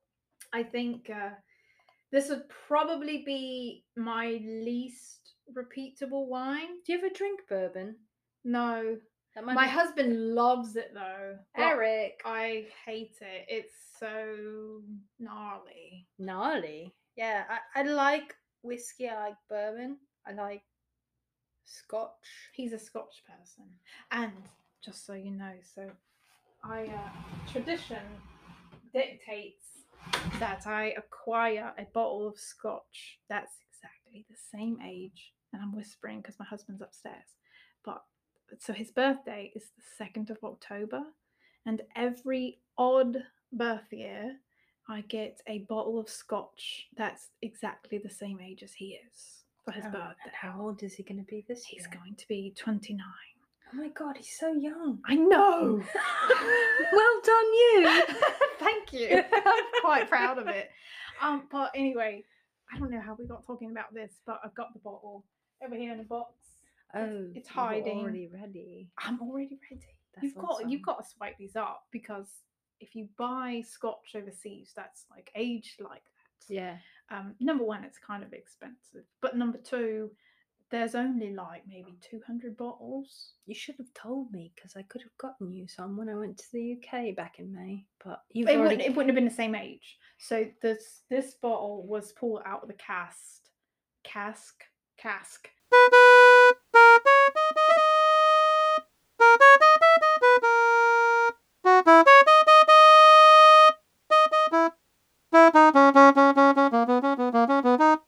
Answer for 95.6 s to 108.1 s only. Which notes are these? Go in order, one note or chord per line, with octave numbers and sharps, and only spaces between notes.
B4
B4
A#4
C#5
D#5
D#5
E5
D#5
A#4
C#5
D#5
E5
D#5
B4
A#4
F#4
E4
C#5
D#5
D#5
D#5
D#5
D#5
E4
E4
D#4
C#4
C#4
C#4
C#4
C#4
A#3
B3
C#4
B3
A#3
C#4
B3
D#4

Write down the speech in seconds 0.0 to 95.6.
I think uh, this would probably be my least repeatable wine. Do you ever drink bourbon? No, my be- husband loves it though. Eric. I hate it. It's so gnarly. gnarly. Yeah, I, I like whiskey. I like bourbon. I like scotch. He's a Scotch person, and just so you know, so I uh, tradition dictates that I acquire a bottle of Scotch that's exactly the same age, and I'm whispering because my husband's upstairs. But so his birthday is the second of October, and every odd birth year, I get a bottle of Scotch that's exactly the same age as he is for his Oh, birthday. how old is he going to be this He's year? going to be 29. Oh my god, he's so young. I know. well done, you. Thank you. I'm quite proud of it. Um, but anyway, I don't know how we got talking about this, but I've got the bottle over here in a box. Oh, it's you hiding. Already ready. I'm already ready. That's you've got you've got to swipe these up because if you buy scotch overseas, that's like aged like that. Yeah. Um, number one, it's kind of expensive, but number two, there's only like maybe 200 bottles. You should have told me because I could have gotten you some when I went to the UK back in May. But you've it, already. wouldn't, it wouldn't have been the same age. So this this bottle was pulled out of the cast cask cask